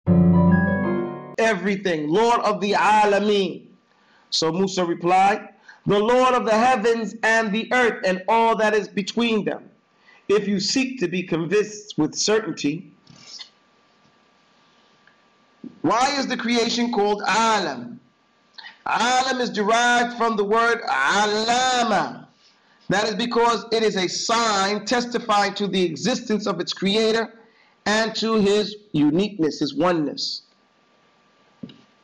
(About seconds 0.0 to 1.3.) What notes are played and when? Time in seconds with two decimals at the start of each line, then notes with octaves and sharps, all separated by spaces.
0.06 F#2 D3 F3
0.33 D5 B5
0.47 G3 G#6
0.67 B3 C#5
0.83 F4 D#5 A#5 C6
0.98 F#4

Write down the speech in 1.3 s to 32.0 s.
everything, Lord of the Alameen? So Musa replied, the Lord of the heavens and the earth and all that is between them. If you seek to be convinced with certainty, why is the creation called alam? Alam is derived from the word alama. That is because it is a sign testifying to the existence of its creator and to his uniqueness, his oneness.